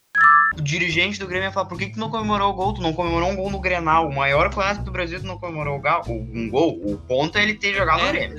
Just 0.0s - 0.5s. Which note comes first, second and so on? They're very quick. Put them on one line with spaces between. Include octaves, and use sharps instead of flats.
G#6 E6 A6 D6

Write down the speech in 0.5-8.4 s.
o dirigente do Grêmio ia falar, por que, que tu não comemorou o gol? Tu não comemorou um gol no Grenal, o maior clássico do Brasil, tu não comemorou um gol. O ponto é ele ter jogado no É, Grêmio.